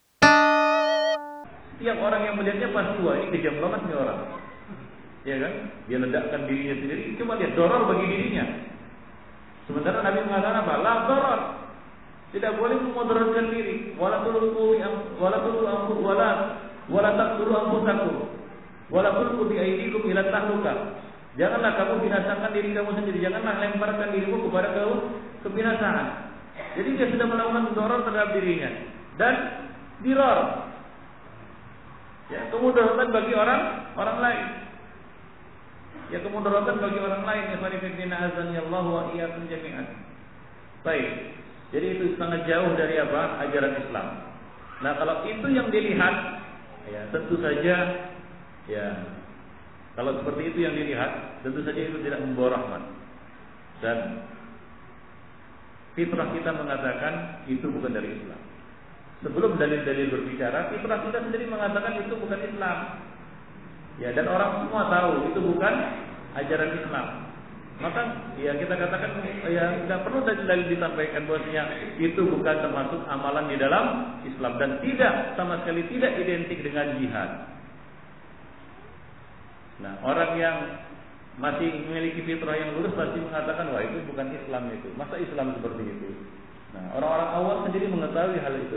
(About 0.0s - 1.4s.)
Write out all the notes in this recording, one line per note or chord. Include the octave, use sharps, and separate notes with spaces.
D4 D#5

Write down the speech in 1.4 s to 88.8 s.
Setiap orang yang melihatnya pasti wah ini kejam banget nih orang. Ya kan? Dia ledakkan dirinya sendiri. Cuma dia dorong bagi dirinya. Sementara Nabi mengatakan apa? La darar. Tidak boleh memudaratkan diri. Wala tulqu wala tulqu anfu wala wala taqtulu anfusakum. Wala tulqu bi aydikum ila tahluka. Janganlah kamu binasakan diri kamu sendiri. Janganlah lemparkan dirimu kepada kau kebinasaan. Jadi dia sudah melakukan doror terhadap dirinya dan diror. Ya, kemudaratan bagi orang orang lain ya kemudaratan bagi orang lain ya farifidina azan ya Allah wa iyyakum jami'an. Baik. Jadi itu sangat jauh dari apa? ajaran Islam. Nah, kalau itu yang dilihat ya tentu saja ya kalau seperti itu yang dilihat, tentu saja itu tidak membawa rahmat. Dan fitrah kita mengatakan itu bukan dari Islam. Sebelum dalil-dalil berbicara, fitrah kita sendiri mengatakan itu bukan Islam. Ya, dan orang semua tahu itu bukan ajaran Islam. Maka ya kita katakan ya tidak perlu dalil disampaikan bahwasanya itu bukan termasuk amalan di dalam Islam dan tidak sama sekali tidak identik dengan jihad. Nah, orang yang masih memiliki fitrah yang lurus pasti mengatakan wah itu bukan Islam itu. Masa Islam seperti itu? Nah, orang-orang awam sendiri mengetahui hal itu.